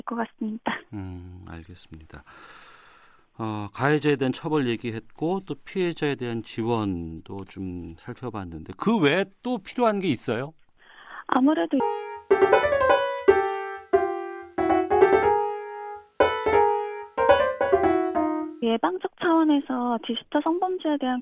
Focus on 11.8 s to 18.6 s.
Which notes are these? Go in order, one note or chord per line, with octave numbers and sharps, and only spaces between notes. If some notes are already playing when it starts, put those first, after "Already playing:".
Already playing: G#4 A#4
G4 A4
G4 A4
A4 B4
D5
C#5
C5
B4 C#5
G4 A4
F4 G4
E4 F#4
E4 F#4
F#4 G#4
G4 A4
G4 A4
G#4 A#4
A4 B4
A4
G#4 A#4
A#4 C5
B4 C#5
C5 D5
B4 C#5
F4 G4
E4 F#4
D#4 F4